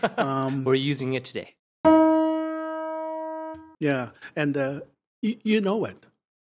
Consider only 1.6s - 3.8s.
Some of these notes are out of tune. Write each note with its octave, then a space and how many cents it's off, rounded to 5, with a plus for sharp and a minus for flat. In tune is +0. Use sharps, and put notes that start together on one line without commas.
D#4 +35